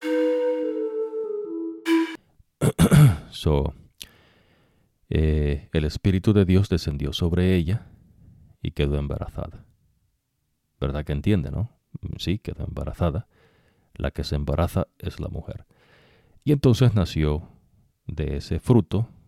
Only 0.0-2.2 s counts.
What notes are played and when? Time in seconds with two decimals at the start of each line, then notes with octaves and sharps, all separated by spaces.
0.03 D#4 B4
0.64 A4
1.25 G#4
1.46 E4
1.86 E4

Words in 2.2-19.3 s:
so, eh, el Espíritu de Dios descendió sobre ella y quedó embarazada. ¿Verdad que entiende, no? Sí, quedó embarazada. La que se embaraza es la mujer. Y entonces nació de ese fruto,